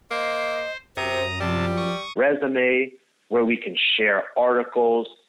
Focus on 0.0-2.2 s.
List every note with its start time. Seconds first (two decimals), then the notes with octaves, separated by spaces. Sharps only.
0.11 A#3 C5 D#5
0.97 F#2 C3 C5 A#5 D#6
1.40 C3 F3 G3 A5
1.77 C#6 D#6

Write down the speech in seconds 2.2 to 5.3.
resume, where we can share articles